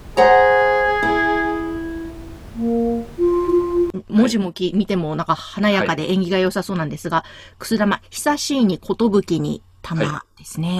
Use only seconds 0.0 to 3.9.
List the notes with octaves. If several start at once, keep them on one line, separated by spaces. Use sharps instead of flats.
G#4 C5 F#5 A#5
E4
A#3
F4
F4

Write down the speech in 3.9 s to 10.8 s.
文字もき、はい、見てもなんか華やかで縁起が良さそうなんですが、くす玉、久しいにことぶきに玉ですね。